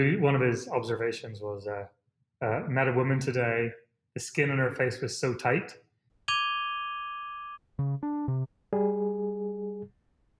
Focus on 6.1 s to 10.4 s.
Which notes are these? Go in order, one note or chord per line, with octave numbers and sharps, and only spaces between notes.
D6 G#6 D#7 F7 G7
C#3
D4
C3
G3 G#4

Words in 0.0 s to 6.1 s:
one of his observations was, uh, uh, met a woman today. The skin on her face was so tight